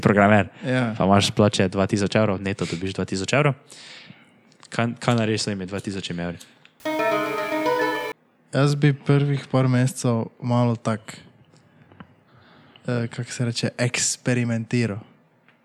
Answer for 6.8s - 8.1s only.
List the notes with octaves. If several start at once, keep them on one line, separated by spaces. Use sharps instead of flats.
D#4
A3
G#3
D4
G#3
D#4
B4
A4
D5